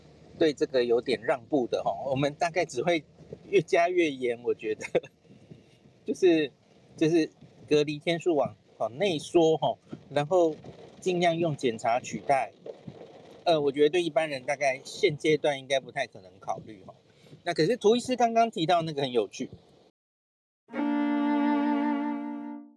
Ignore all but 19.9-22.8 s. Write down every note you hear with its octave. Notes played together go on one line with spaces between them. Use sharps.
A#3 D4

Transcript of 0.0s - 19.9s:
对这个有点让步的哈，我们大概只会越加越严，我觉得，就是就是隔离天数往往内缩哈，然后尽量用检查取代，呃，我觉得对一般人大概现阶段应该不太可能考虑哈。那可是涂医师刚刚提到那个很有趣，